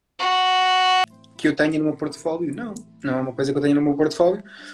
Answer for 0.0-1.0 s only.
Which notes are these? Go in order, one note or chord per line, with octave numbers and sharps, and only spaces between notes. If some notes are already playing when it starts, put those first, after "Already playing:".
F#4